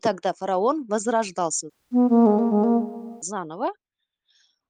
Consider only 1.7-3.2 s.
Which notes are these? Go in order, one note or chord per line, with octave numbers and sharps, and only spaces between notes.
B3
A#3
G#3
A#3
G#3
A#3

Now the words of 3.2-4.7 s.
заново